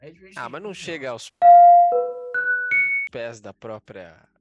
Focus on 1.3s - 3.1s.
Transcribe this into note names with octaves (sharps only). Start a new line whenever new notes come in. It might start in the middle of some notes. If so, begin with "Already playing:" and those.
F5
B4
F#6
C#7